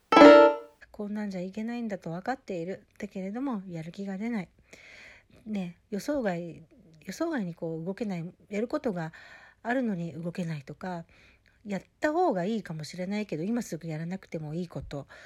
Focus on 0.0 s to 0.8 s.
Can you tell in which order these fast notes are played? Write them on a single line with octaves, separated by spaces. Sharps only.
A4 E4 D4 A#4